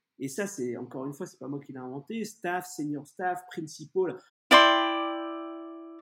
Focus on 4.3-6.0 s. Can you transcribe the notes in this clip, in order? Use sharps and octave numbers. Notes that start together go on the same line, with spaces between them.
E4 D5 G5 C6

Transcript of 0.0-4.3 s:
Et ça, c'est encore une fois, c'est pas moi qui l'ai inventé. Staff, senior staff, principal.